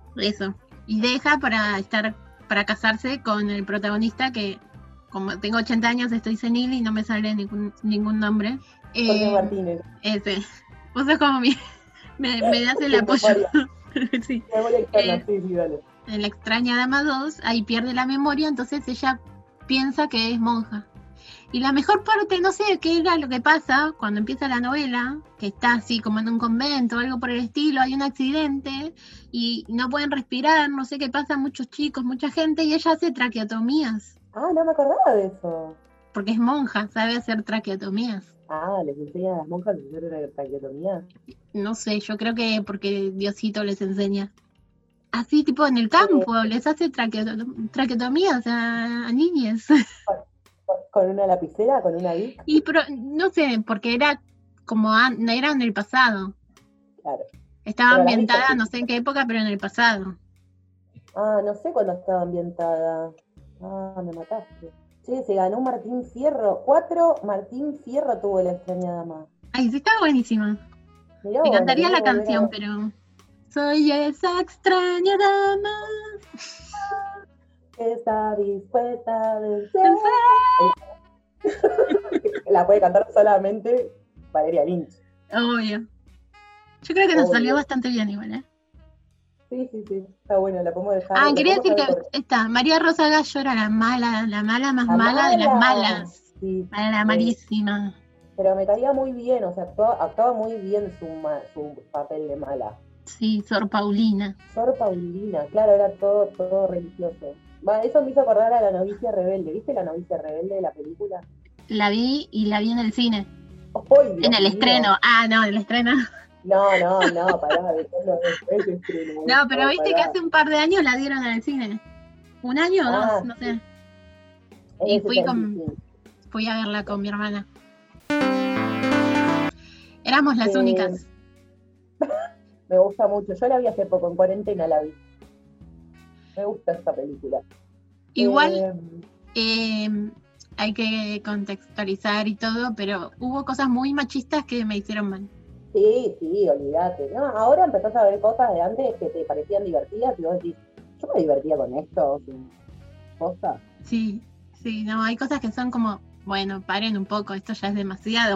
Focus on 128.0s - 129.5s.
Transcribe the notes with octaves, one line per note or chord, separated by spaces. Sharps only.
D4
G3 C4
A2
C4
A2 D4
D4
E3 E4